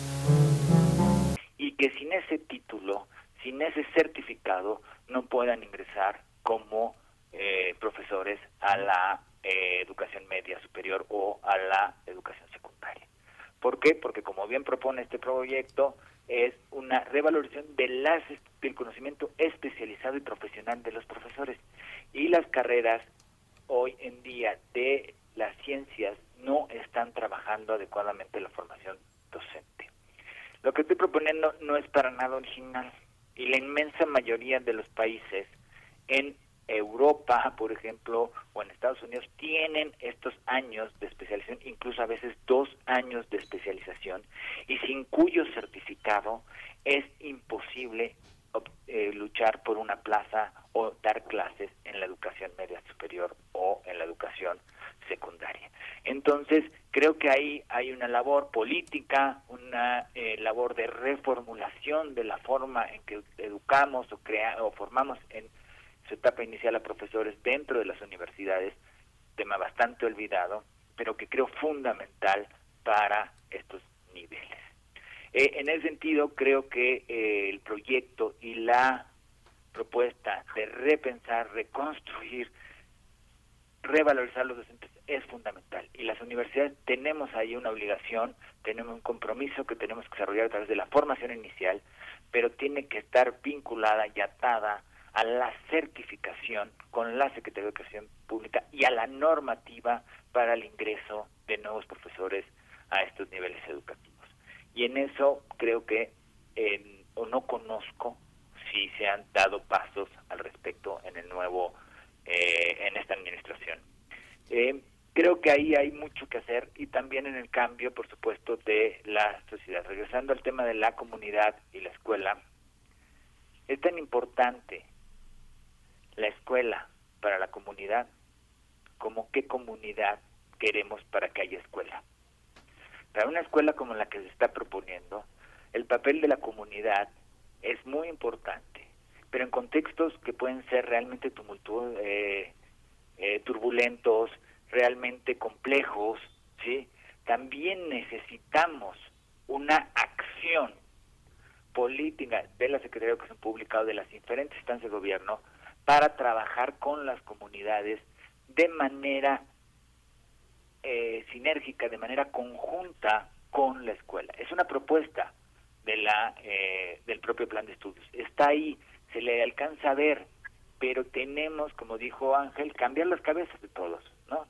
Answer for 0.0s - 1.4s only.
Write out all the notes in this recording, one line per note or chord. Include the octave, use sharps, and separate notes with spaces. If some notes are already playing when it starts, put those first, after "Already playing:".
Already playing: D2 C#3
D3 E3
E3 F#3
F3 G3